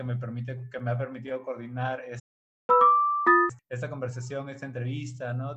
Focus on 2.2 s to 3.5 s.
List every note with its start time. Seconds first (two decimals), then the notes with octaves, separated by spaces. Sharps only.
2.69 B4 B5 E6
2.81 D6
3.26 F4 D#6 A6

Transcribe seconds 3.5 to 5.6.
esta conversación, esta entrevista, ¿no?